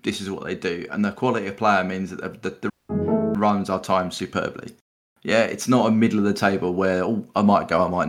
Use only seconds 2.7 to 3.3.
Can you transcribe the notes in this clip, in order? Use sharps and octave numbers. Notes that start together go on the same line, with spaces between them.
F#1 F#2 E3 G#3 G#4
A3 A4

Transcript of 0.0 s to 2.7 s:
This is what they do, and the quality of player means that the, the, the